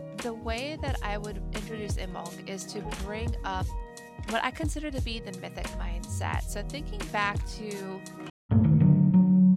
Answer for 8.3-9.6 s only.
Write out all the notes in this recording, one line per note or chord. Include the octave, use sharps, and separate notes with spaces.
C#2 G2 A#2 A3
D#1 D#3
D3 F#3
F#3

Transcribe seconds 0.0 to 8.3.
The way that I would introduce Imbolc is to bring up what I consider to be the mythic mindset. So, thinking back to